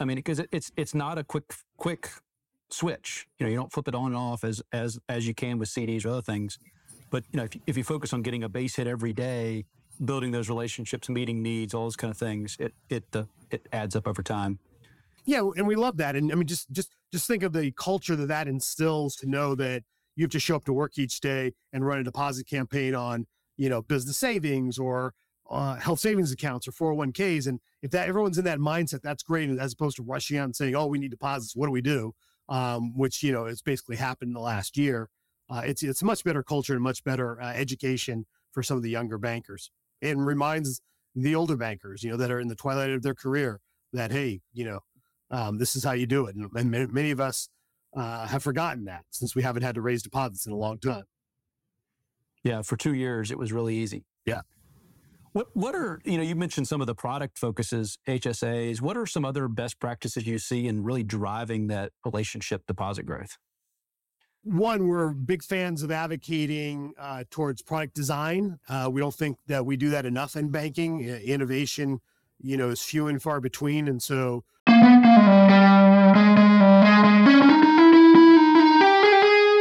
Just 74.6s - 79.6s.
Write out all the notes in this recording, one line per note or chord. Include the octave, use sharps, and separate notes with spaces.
A#3
B3
A#3
G#3
G3
G3
G#3
G#3
G3
G#3
G#3
C#4
C#4
D#4
D#4
E4
E4
E4
D#4
E4
D#4
G4
G#4
G4
G#4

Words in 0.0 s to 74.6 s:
mean, because it, it's it's not a quick quick switch. You know, you don't flip it on and off as as as you can with CDs or other things. But you know, if if you focus on getting a base hit every day, building those relationships, meeting needs, all those kind of things, it it uh, it adds up over time. Yeah, and we love that. And I mean, just just just think of the culture that that instills to know that you have to show up to work each day and run a deposit campaign on you know business savings or uh, health savings accounts or 401ks. And if that everyone's in that mindset, that's great. As opposed to rushing out and saying, "Oh, we need deposits. What do we do?" Um, which you know has basically happened in the last year. Uh, it's it's a much better culture and much better uh, education for some of the younger bankers and reminds the older bankers, you know, that are in the twilight of their career that, hey, you know, um, this is how you do it. And, and many of us uh, have forgotten that since we haven't had to raise deposits in a long time. Yeah, for two years, it was really easy. Yeah. What what are you know you mentioned some of the product focuses HSAs. What are some other best practices you see in really driving that relationship deposit growth? One, we're big fans of advocating uh, towards product design. Uh, we don't think that we do that enough in banking. Innovation, you know, is few and far between, and so